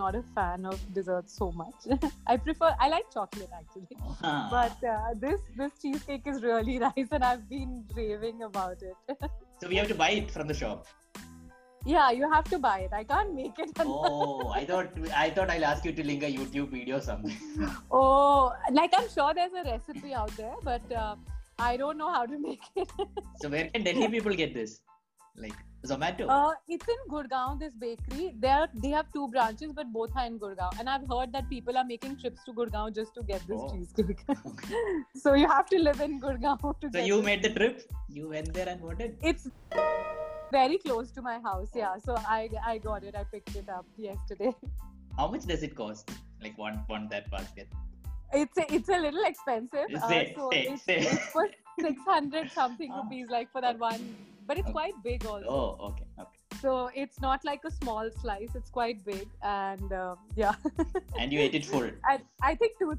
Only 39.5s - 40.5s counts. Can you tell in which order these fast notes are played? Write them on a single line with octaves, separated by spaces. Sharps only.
E5 A#4 D#5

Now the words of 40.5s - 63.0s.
very close to my house yeah so i i got it i picked it up yesterday How much does it cost? Like one one that basket. It's a, it's a little expensive. Uh, Say, so say, it's, say. it's for six hundred something Ah. rupees, like for that one. But it's Okay. quite big also. Oh, okay, okay. So it's not like a small slice. It's quite big, and um, yeah. And you ate it full. I I think two